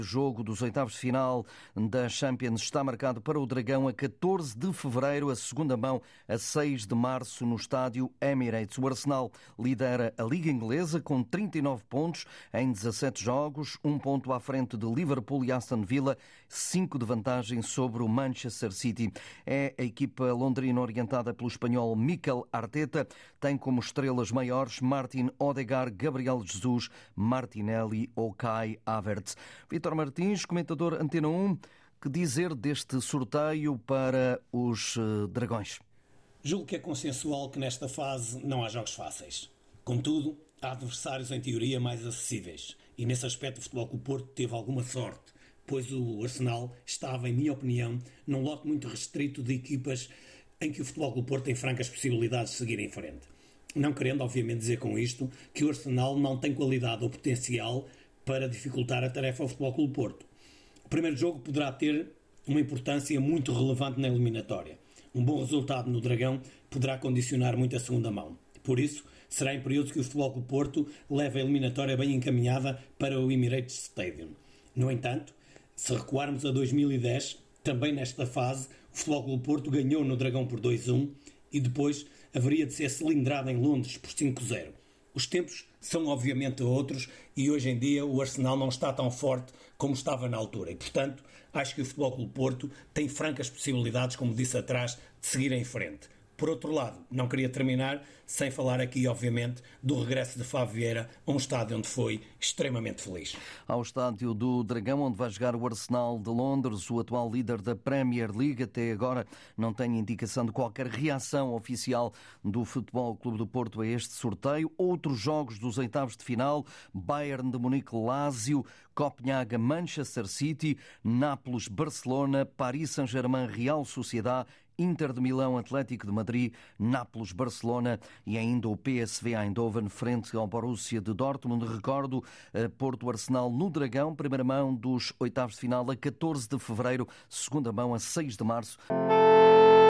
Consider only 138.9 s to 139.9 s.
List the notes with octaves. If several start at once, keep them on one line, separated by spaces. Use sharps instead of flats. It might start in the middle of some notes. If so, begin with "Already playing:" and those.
Already playing: C3 F3 A3
A4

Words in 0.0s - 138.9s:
jogo dos oitavos de final da Champions está marcado para o Dragão a 14 de fevereiro, a segunda mão a 6 de março no estádio Emirates. O Arsenal lidera a Liga Inglesa inglesa com 39 pontos em 17 jogos, um ponto à frente de Liverpool e Aston Villa, cinco de vantagem sobre o Manchester City. É a equipa londrina orientada pelo espanhol Mikel Arteta, tem como estrelas maiores Martin Odegaard, Gabriel Jesus, Martinelli ou Kai Havertz. Vitor Martins, comentador Antena 1, que dizer deste sorteio para os Dragões? Julgo que é consensual que nesta fase não há jogos fáceis. Contudo, há adversários em teoria mais acessíveis. E nesse aspecto o Futebol Clube Porto teve alguma sorte, pois o Arsenal estava, em minha opinião, num lote muito restrito de equipas em que o Futebol Clube Porto tem francas possibilidades de seguir em frente. Não querendo, obviamente, dizer com isto que o Arsenal não tem qualidade ou potencial para dificultar a tarefa ao Futebol Clube Porto. O primeiro jogo poderá ter uma importância muito relevante na eliminatória. Um bom resultado no Dragão poderá condicionar muito a segunda mão. Por isso, será em período que o Futebol Clube Porto leva a eliminatória bem encaminhada para o Emirates Stadium. No entanto, se recuarmos a 2010, também nesta fase, o Futebol Clube Porto ganhou no Dragão por 2-1 e depois haveria de ser cilindrado em Londres por 5-0. Os tempos são obviamente outros e hoje em dia o Arsenal não está tão forte como estava na altura e, portanto, acho que o Futebol Clube Porto tem francas possibilidades, como disse atrás, de seguir em frente. Por outro lado, não queria terminar sem falar aqui, obviamente, do regresso de Fábio Vieira a um estádio onde foi extremamente feliz. Ao estádio do Dragão, onde vai jogar o Arsenal de Londres, o atual líder da Premier League, até agora não tem indicação de qualquer reação oficial do Futebol Clube do Porto a este sorteio. Outros jogos dos oitavos de final, Bayern de Munique, Lazio, Copenhaga, Manchester City, Nápoles, Barcelona, Paris Saint-Germain, Real Sociedade Inter de Milão, Atlético de Madrid, Nápoles, Barcelona e ainda o PSV Eindhoven frente ao Borussia de Dortmund. Recordo, Porto Arsenal no Dragão, primeira mão dos oitavos de final a 14 de fevereiro, segunda mão a 6 de março